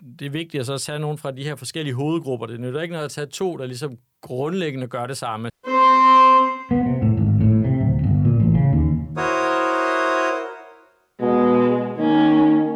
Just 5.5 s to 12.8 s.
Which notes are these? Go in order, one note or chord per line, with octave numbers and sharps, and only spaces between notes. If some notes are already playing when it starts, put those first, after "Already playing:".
C4 C5
B3
C3
A2
G#1
A2
C3
D1
G1
A#2
A1
C#3
D#2
E4 F#4 A#4 C5 C#5 D#6
B2 G#3
D#3 A#3 C#4